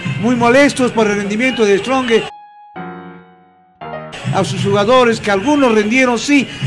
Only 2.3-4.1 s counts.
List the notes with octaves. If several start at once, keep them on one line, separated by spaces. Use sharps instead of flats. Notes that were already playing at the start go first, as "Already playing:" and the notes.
Already playing: G#5
F#2 F3 F#5
D#2 D#3 F5
D#5